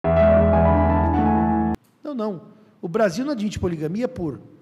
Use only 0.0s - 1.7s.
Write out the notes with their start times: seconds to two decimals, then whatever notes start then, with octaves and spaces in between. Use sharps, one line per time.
0.04 E2 E5
0.16 G#3 E5
0.28 D5
0.37 E2 E5
0.53 E2 G#5
0.65 B5
0.69 D3
0.77 B5
0.85 D3 A5
1.02 E3 G#5
1.14 A3 F#5
1.26 G#5
1.34 E3 A5
1.50 E3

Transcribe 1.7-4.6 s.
Não, não. O Brasil não admite poligamia por,